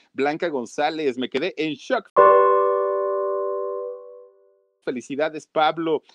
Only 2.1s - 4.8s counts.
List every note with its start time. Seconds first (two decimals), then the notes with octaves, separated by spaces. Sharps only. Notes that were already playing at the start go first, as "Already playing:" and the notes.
2.17 G4 B4 D5 C6 C#6